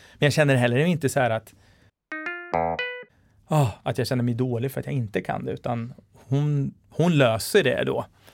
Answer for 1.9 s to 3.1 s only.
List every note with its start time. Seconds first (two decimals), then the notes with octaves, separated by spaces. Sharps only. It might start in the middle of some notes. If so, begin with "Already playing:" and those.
2.12 D#4
2.26 F4
2.54 E2
2.79 B4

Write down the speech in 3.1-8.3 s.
ah, att jag känner mig dålig för att jag inte kan det, utan hon, hon löser det då.